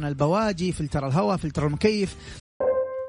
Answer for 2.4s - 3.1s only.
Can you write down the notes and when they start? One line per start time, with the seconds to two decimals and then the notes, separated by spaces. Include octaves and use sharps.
2.60 C5